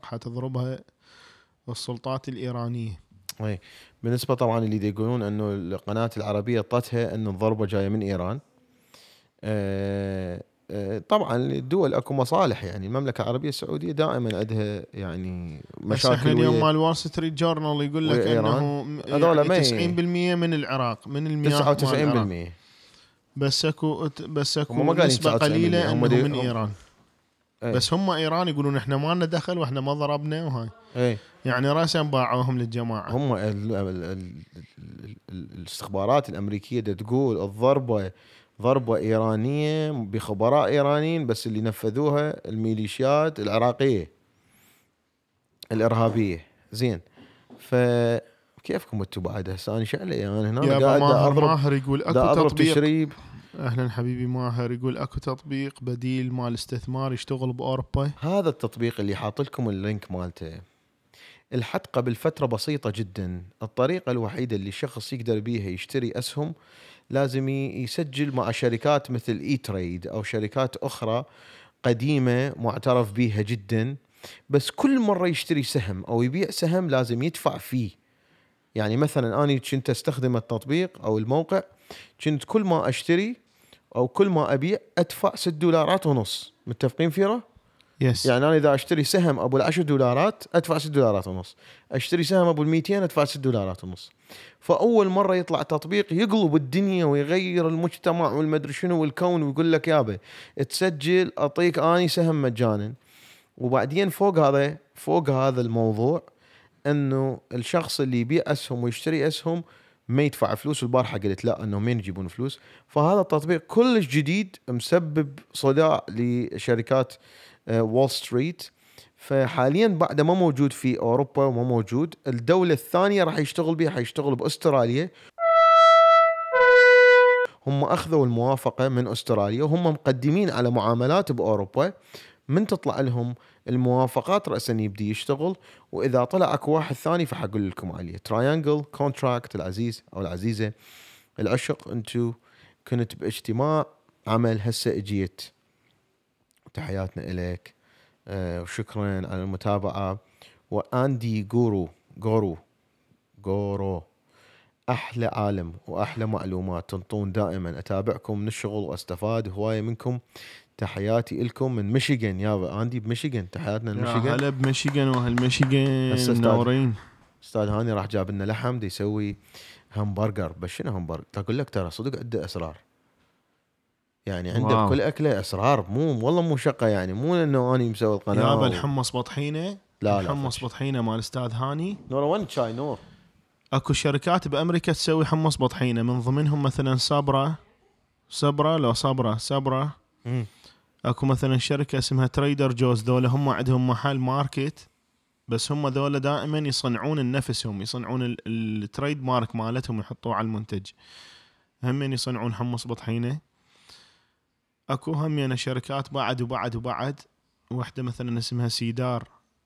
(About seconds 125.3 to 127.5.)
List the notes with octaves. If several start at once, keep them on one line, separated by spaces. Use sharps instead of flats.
E5
B4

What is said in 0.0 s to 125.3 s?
حتضربها السلطات الإيرانية. أي. بالنسبة طبعا اللي يقولون إنه القناة العربية طتها إن الضربة جاية من إيران. آه، طبعا الدول أكو مصالح يعني المملكة العربية السعودية دائما عندها يعني بس إحنا مشاكل اليوم ويا مال وول ستريت جورنال يقول لك. إنه يعني 90% من العراق من المياه مال العراق. 99% بس أكو بس أكو نسبة 99%، قليلة هم انه من إيران إيه. بس هم إيران يقولون إحنا ما لنا دخل وإحنا ما ضربنا وهاي اي يعني راسا باعوهم للجماعة هم ال ال ال ال ال الاستخبارات الأمريكية تقول الضربة ضربة إيرانية بخبراء إيرانيين بس اللي نفذوها الميليشيات العراقية الإرهابية. زين. ف كيفكم أنتم بعد هسه؟ أنا شعلي أنا هنا يا قاعد ماهر ماهر يقول أكو تطبيق. تشريب. أهلا حبيبي ماهر يقول أكو تطبيق بديل مال استثمار يشتغل بأوروبا. هذا التطبيق اللي حاط لكم اللينك مالته. الحد قبل فترة بسيطة جدا. الطريقة الوحيدة اللي الشخص يقدر بيها يشتري أسهم لازم يسجل مع شركات مثل اي تريد أو شركات أخرى قديمة معترف بيها جدا. بس كل مرة يشتري سهم أو يبيع سهم لازم يدفع فيه. يعني مثلا أنا كنت أستخدم التطبيق أو الموقع كنت كل ما أشتري أو كل ما أبيع أدفع 6 دولارات ونص. متفقين فيره؟ يس يعني أنا إذا أشتري سهم أبو العشر دولارات أدفع 6 دولارات ونص. أشتري سهم أبو ال 200 أدفع 6 دولارات ونص. فأول مرة يطلع تطبيق يقلب الدنيا ويغير المجتمع والمدري شنو والكون ويقول لك يابا تسجل أعطيك أني سهم مجانا. وبعدين فوق هذا فوق هذا الموضوع إنه الشخص اللي يبيع أسهم ويشتري أسهم ما يدفع فلوس البارحة قلت لا انه مين يجيبون فلوس. فهذا التطبيق كلش جديد مسبب صداع لشركات وول ستريت فحاليا بعد ما موجود في أوروبا وما موجود الدولة الثانية راح يشتغل بها حيشتغل بأستراليا.